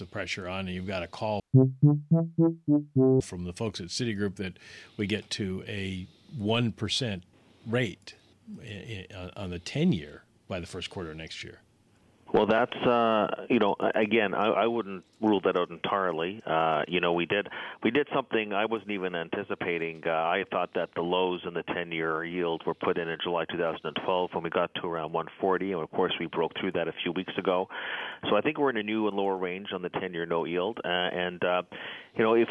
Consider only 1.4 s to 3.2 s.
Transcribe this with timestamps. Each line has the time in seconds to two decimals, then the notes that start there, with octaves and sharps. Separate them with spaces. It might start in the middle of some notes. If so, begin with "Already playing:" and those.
1.54 C3
1.82 D3
2.11 E3
2.38 E3
2.67 D3
2.95 C3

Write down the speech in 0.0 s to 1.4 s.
the pressure on. And you've got a call